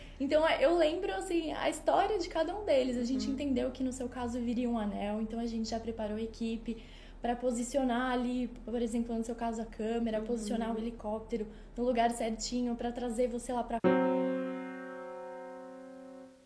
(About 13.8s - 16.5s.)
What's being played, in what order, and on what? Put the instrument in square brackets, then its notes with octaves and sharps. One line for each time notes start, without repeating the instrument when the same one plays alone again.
[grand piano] F#3 C4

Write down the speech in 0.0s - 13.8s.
Então é, eu lembro assim a história de cada um deles. A gente Uhum. entendeu que no seu caso viria um anel, então a gente já preparou a equipe para posicionar ali, por exemplo, no seu caso a câmera, posicionar Uhum. o helicóptero no lugar certinho para trazer você lá para